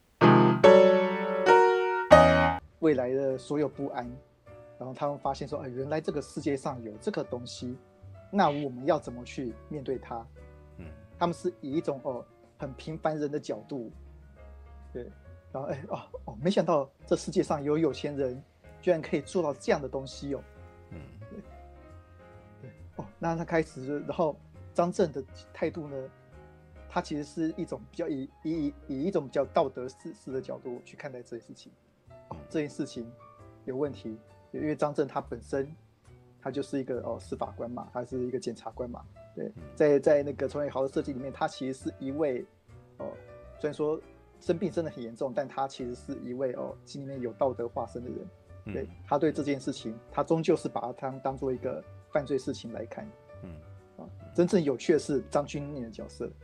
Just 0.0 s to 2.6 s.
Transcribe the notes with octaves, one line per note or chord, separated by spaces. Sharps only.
C3 D#3 F3 G#3
F#3 G3 A4 C#5
F#4 A#4
E2 C#4 D#5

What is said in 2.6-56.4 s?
未来的所有不安，然后他们发现说，哎，原来这个世界上有这个东西，那我们要怎么去面对它？嗯，他们是以一种哦很平凡人的角度，对，然后哎哦哦，没想到这世界上有有钱人居然可以做到这样的东西哦，嗯。哦，那他开始，然后张震的态度呢？他其实是一种比较以以以一种比较道德事实的角度去看待这件事情。哦，这件事情有问题，因为张震他本身他就是一个哦司法官嘛，他是一个检察官嘛。对，在在那个陈伟豪的设计里面，他其实是一位哦，虽然说生病真的很严重，但他其实是一位哦心里面有道德化身的人。对，他对这件事情，他终究是把他当当做一个。犯罪事情来看，嗯啊，真正有趣的是张钧甯的角色，